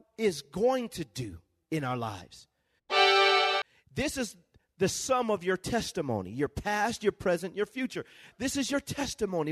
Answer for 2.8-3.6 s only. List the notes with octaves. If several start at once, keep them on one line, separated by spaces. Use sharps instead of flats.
G4 A4 D5 F#5 G5 E6